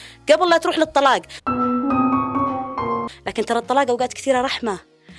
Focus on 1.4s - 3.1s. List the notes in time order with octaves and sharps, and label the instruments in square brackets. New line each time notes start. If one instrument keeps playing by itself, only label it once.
[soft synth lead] B3 [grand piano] E6
[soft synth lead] C#4
[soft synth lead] C4 [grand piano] D#6
[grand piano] C#6
[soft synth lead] C#4 [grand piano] C#6
[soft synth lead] C4
[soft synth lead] A#3 [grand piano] C6